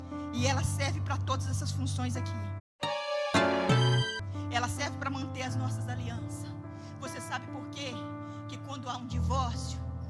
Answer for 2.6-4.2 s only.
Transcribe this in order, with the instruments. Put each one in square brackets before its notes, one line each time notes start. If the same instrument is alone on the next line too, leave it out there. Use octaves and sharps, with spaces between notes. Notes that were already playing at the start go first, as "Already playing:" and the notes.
[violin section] C#5 D5 G#5 [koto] A#5
[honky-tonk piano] F#2 C#4 [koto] A3 F4 A5
[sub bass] B2 [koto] A4 A5 [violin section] B5 G6